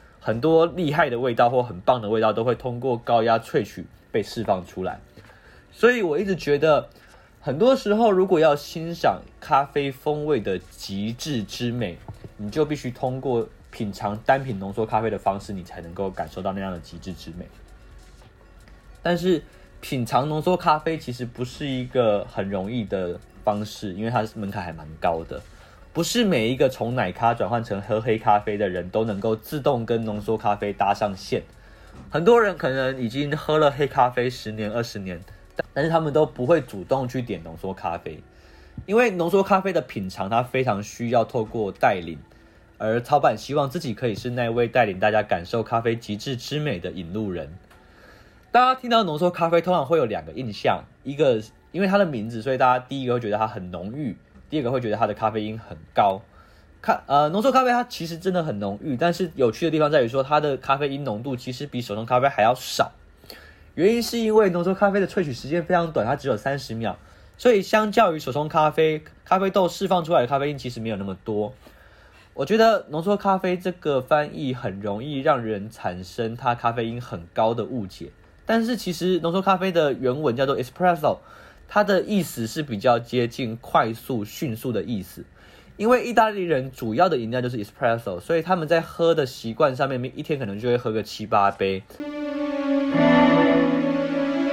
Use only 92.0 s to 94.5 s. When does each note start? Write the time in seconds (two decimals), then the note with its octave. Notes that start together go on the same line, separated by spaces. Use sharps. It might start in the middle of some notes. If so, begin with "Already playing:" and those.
Already playing: D4
92.18 C#4
92.91 E3 B3 D4
93.64 D4
94.01 E4